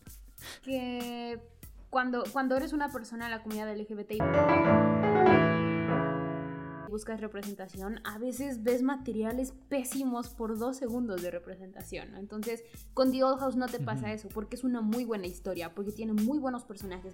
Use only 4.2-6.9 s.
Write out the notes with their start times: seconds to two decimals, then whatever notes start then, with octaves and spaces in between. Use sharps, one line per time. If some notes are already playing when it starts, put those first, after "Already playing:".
Already playing: F#2 C#3 E3
4.34 D4
4.49 E4
4.65 A2 E3 D4
5.03 G#4
5.15 F#4
5.26 A2 E3 E4
5.88 C#3 E3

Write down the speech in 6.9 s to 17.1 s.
buscas representación, a veces ves materiales pésimos por dos segundos de representación. Entonces, con The Old House no te pasa eso, porque es una muy buena historia, porque tiene muy buenos personajes